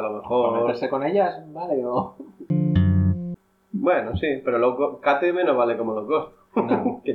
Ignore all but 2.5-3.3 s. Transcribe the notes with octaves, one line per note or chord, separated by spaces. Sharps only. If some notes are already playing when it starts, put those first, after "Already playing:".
Already playing: D3 F3
F#2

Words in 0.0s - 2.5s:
lo ¿Por mejor. meterse con ellas? Vale, o.